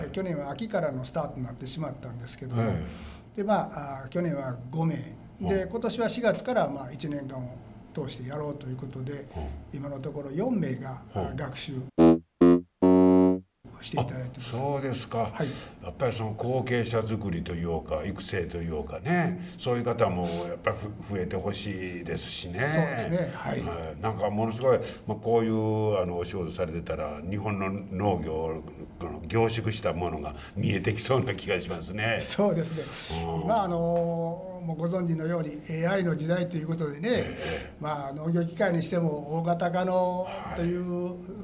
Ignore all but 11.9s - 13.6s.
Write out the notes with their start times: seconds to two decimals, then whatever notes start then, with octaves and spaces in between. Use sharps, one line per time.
11.98 E2
12.41 F2
12.82 F#2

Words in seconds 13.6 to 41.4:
していただいてます、そうですか、はい、やっぱりその後継者作りというか育成というかねそういう方もやっぱり増えてほしいですしね。そうですね。はい、なんかものすごい、まあ、こういうあのお仕事されてたら日本の農業の凝縮したものが見えてきそうな気がしますね。そうですね、今あのもご存知のように AI の時代ということでね、えー、まあ、農業機械にしても大型化のという